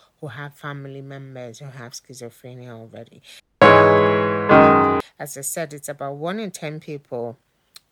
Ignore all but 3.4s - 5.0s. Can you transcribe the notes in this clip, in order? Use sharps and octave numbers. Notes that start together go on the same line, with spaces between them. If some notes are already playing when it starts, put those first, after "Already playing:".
G#2 E3 G#3 C#5
F#2 D#3 G#3